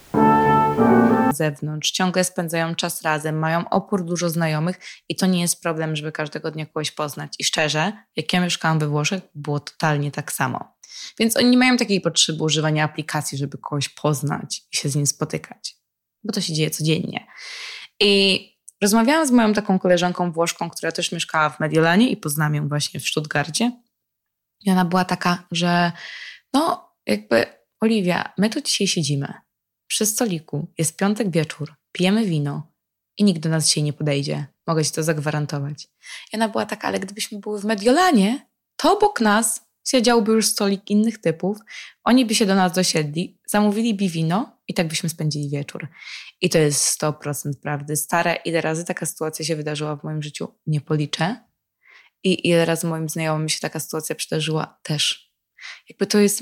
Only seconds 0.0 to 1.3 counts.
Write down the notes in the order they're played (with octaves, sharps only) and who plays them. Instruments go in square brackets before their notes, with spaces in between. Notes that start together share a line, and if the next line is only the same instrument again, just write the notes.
[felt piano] D2 D3 A3 [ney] A4
[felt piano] D2 D3 A3
[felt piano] A#1 A#2 A3 C4 [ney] G4
[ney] F#4
G4
[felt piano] A#2 A3 C4 [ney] A4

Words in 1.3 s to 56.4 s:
zewnątrz, ciągle spędzają czas razem, mają opór dużo znajomych i to nie jest problem, żeby każdego dnia kogoś poznać. I szczerze, jak ja mieszkałam we Włoszech, było totalnie tak samo. Więc oni nie mają takiej potrzeby używania aplikacji, żeby kogoś poznać i się z nim spotykać, bo to się dzieje codziennie. I rozmawiałam z moją taką koleżanką Włoszką, która też mieszkała w Mediolanie i poznałam ją właśnie w Stuttgarcie. I ona była taka, że no, jakby Oliwia, my tu dzisiaj siedzimy przy stoliku, jest piątek wieczór, pijemy wino i nikt do nas dzisiaj nie podejdzie. Mogę ci to zagwarantować. I ona była taka, ale gdybyśmy były w Mediolanie, to obok nas siedziałby już stolik innych typów, oni by się do nas dosiedli, zamówiliby wino i tak byśmy spędzili wieczór. I to jest 100% prawdy. Stare, ile razy taka sytuacja się wydarzyła w moim życiu, nie policzę. I ile razy moim znajomym się taka sytuacja przydarzyła, też. Jakby to jest